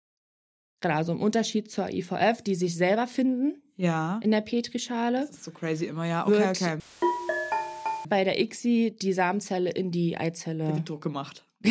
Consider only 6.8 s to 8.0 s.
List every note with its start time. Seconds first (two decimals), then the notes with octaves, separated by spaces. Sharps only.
7.02 F4
7.29 D#5
7.52 A5
7.86 A5